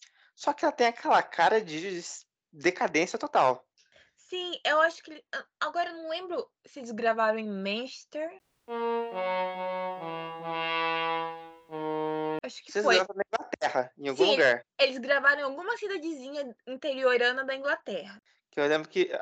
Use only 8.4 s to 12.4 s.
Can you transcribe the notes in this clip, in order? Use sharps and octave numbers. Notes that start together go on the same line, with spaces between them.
A#3
F#3
F#3
E3
E3
D#3